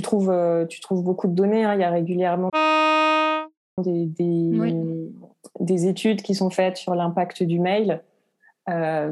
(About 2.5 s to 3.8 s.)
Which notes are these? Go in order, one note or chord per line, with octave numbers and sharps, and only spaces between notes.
D#4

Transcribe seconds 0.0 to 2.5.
trouves, tu trouves beaucoup de données. Hein. Il y a régulièrement